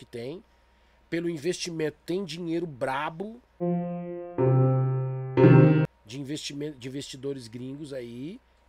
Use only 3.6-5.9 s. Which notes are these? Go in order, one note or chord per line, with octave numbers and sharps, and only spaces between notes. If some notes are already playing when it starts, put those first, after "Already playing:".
Already playing: F3
C3
C3
D#3